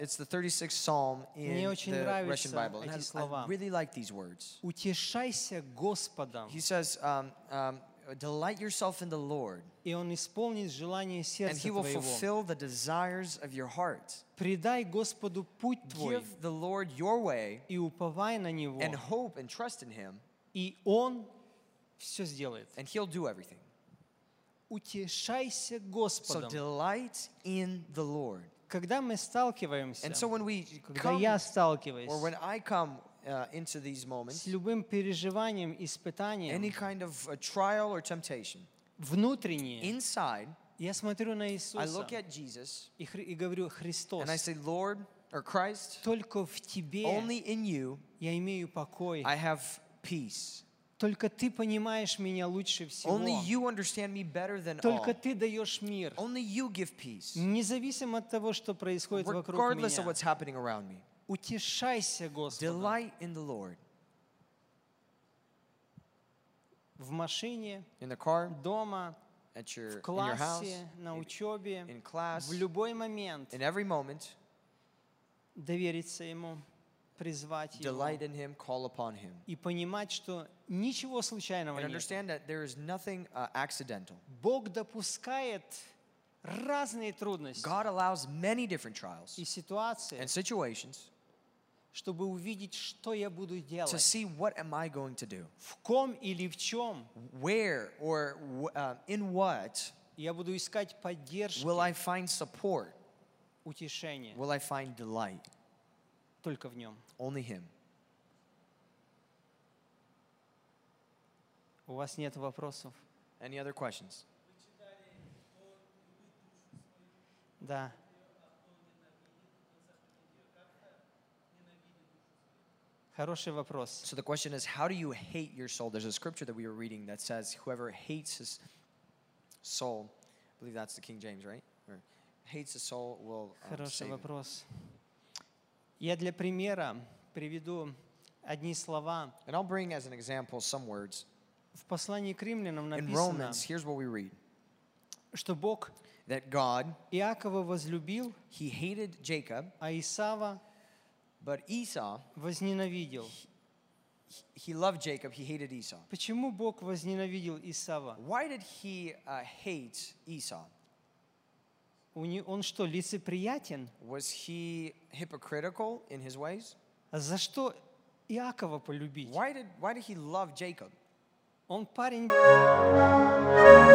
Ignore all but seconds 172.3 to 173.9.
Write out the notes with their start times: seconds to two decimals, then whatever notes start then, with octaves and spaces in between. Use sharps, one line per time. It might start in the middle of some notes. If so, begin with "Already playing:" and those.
Already playing: G#3 C#5
172.45 C#3
172.69 F#2
172.92 C#4
173.16 G#3
173.39 C#3
173.56 D#5
173.62 D#2 C#5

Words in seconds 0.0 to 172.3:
it's the 36th Psalm in Мне очень the нравятся Russian Bible. Эти I- слова. I really like these words. «Утешайся Господом, He says, um, um, Delight yourself in the Lord, и Он исполнит желание and сердца He will твоего. fulfill the desires of your heart. Предай Господу путь твой, Give the Lord your way и уповай на Него, and hope and trust in Him, и Он все сделает. and He'll do everything. Утешайся So Господом. delight in the Lord. Когда мы сталкиваемся, And so when we когда come, я сталкиваюсь or when I come uh, into these с moments, любым переживанием, испытанием, any kind of uh, trial or temptation, внутреннее, inside, я смотрю на I Иисуса look at Jesus и, хри- и говорю, Христос, and I say, Lord or Christ, только в Тебе only in you я имею покой. I have peace. Только Ты понимаешь меня лучше всего. Only you understand me better than Только all. Ты даешь мир. Only you give peace, Независимо от того, что происходит вокруг regardless of меня. what's happening around me. Утешайся Господом. Delight in the Lord. В машине, In the car, дома, at your, в in your house, классе, на in, учебе, in class, в любой момент in every moment. довериться Ему, призвать Его Delight in Him, call upon Him. и понимать, что ничего случайного And нет. understand that there is nothing uh, accidental. Бог допускает разные трудности God allows many different trials и ситуации, and situations чтобы увидеть, что я буду to делать, see what am I going to do? в ком или в чем. Where or uh, in what Я буду искать поддержки, will I find support? утешения Will I find delight? только в Нем. Only Him. У вас нет вопросов? Any other questions? Да. Хороший вопрос. So the question is, how do you hate your soul? There's a scripture that we were reading that says, whoever hates his soul, I believe that's the King James, right? Or hates his soul will um, Хороший save it. вопрос. Я для примера приведу одни слова. And I'll bring as an example some words. В послании к римлянам In написано, Romans, here's what we read. что Бог That God, Иакова возлюбил, he hated Jacob, а Исава but Esau, возненавидел. he loved Jacob, he hated Esau. Почему Бог возненавидел Исава? Why did he uh, hate Esau? У не- Он что, лицеприятен? Was he hypocritical in his ways? А за что Иакова полюбить? Why did, why did he love Jacob? Он парень